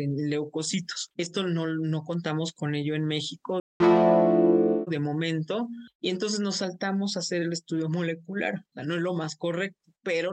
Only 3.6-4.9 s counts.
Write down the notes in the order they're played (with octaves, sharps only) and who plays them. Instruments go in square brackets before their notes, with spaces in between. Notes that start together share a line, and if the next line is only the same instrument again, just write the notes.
[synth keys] F3 A3 D4 E4 F#4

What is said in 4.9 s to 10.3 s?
de momento y entonces nos saltamos a hacer el estudio molecular. no es lo más correcto, pero